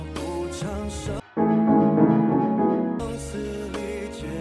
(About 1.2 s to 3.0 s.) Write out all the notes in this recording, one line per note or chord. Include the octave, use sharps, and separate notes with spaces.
E3 A3 E4 G#4
D#3 G#3 C#4 E4
C#3 E3 A3 D#4
F#3 A3 C#4
F#3 B3 E4 G#4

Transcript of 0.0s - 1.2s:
不唱声